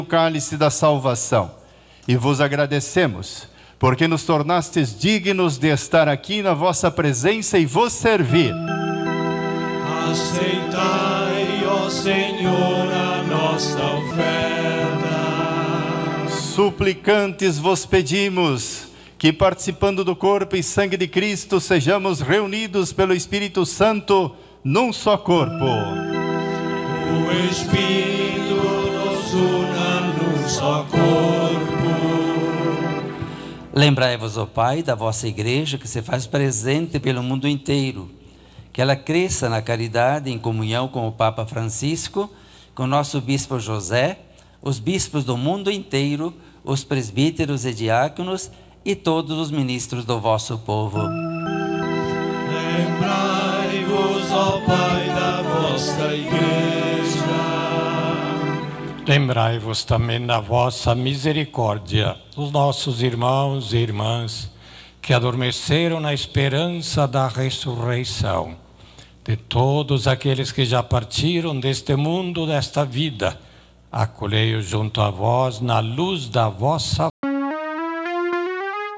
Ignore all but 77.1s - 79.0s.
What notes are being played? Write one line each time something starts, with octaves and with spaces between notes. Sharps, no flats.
C#4
D#4
E4
F4
F4
F#4
G4
G#4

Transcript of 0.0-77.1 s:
o cálice da salvação. E vos agradecemos, porque nos tornastes dignos de estar aqui na vossa presença e vos servir. Aceitai, ó Senhor, a nossa oferta. Suplicantes vos pedimos que, participando do corpo e sangue de Cristo, sejamos reunidos pelo Espírito Santo num só corpo. O Espírito nos una num só corpo. Lembrai-vos, ó Pai, da vossa igreja que se faz presente pelo mundo inteiro que ela cresça na caridade em comunhão com o Papa Francisco, com o nosso bispo José, os bispos do mundo inteiro, os presbíteros e diáconos e todos os ministros do vosso povo. Lembrai-vos, ó Pai, da vossa igreja. Lembrai-vos também da vossa misericórdia, dos nossos irmãos e irmãs que adormeceram na esperança da ressurreição de todos aqueles que já partiram deste mundo, desta vida, acolhei-os junto a vós na luz da vossa